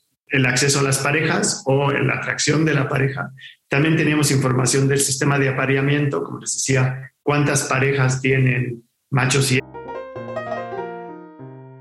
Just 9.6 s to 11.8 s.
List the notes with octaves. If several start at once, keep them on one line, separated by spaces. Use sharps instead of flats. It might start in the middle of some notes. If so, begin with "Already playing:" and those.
Already playing: C2 D#4
A#4
C4 A#4
C5
A#2 C5
C5
D#5
A#3 D#5
C5
G4
F3 A#4
D#4
C3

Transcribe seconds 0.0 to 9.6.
el acceso a las parejas o la atracción de la pareja. También teníamos información del sistema de apareamiento, como les decía, cuántas parejas tienen machos y